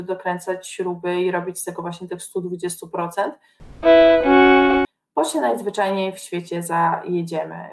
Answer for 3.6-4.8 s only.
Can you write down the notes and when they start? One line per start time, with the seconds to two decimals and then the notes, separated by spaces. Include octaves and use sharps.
3.84 E4 B4
4.24 C#4 F#4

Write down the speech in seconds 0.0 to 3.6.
dokręcać śruby i robić z tego właśnie tych 120%,